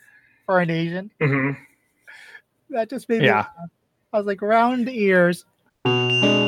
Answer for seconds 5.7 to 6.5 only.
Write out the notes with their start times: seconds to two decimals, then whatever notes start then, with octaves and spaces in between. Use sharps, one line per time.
5.85 B2 F7
6.10 F7
6.22 G#3 D4